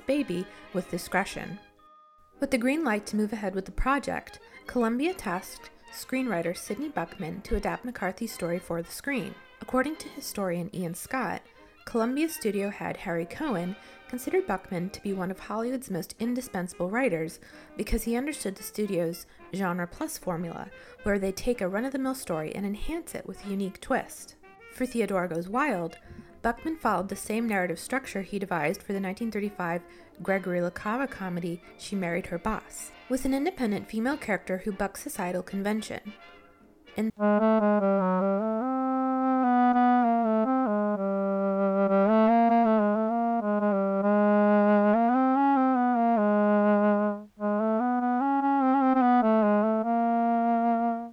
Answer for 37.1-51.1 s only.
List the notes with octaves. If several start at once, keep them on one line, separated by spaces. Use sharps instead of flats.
G#3
A3
G#3
G3
F#3
G3
A3
C4
B3
B3
A#3
A3
C4
G#3
G3
G3
A3
A#3
A#3
A3
G#3
A3
A#3
G#3
G#3
G3
G#3
A#3
B3
C4
C#4
C4
B3
A#3
G#3
G#3
A3
B3
B3
C#4
C#4
C4
C#4
C4
C4
B3
A3
G#3
A3
A#3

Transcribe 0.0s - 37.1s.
baby with discretion. With the green light to move ahead with the project, Columbia tasked screenwriter Sidney Buchman to adapt McCarthy's story for the screen. According to historian Ian Scott, Columbia studio head Harry Cohn considered Buchman to be one of Hollywood's most indispensable writers because he understood the studio's genre plus formula, where they take a run of the mill story and enhance it with a unique twist. For Theodora Goes Wild, Buchman followed the same narrative structure he devised for the 1935 Gregory La Cava comedy She Married Her Boss, with an independent female character who bucks societal convention. In